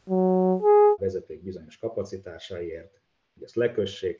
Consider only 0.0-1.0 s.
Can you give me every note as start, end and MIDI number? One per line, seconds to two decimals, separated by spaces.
0.10 0.55 54
0.63 0.92 68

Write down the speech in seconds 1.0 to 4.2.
vezeték bizonyos kapacitásaiért, hogy ezt lekössék,